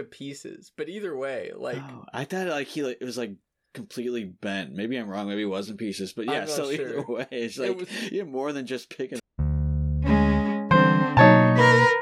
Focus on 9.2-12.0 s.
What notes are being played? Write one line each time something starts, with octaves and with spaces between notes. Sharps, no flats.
D2
G#3 C#4
D3 E3 G3 C4 C5
B2 F#3 A#3 D#4 C#5 A5
A#4 B4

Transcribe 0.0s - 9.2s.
of pieces. But either way, like Oh, I thought like he like, it was like completely bent. Maybe I'm wrong. Maybe it wasn't pieces. But yeah, so either way, it's It like was- you had more than just picking